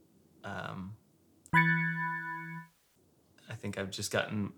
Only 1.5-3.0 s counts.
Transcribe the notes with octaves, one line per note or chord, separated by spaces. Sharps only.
E3 B5 F#6 G#6 A6 C#7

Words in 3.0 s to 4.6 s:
I think I've just gotten.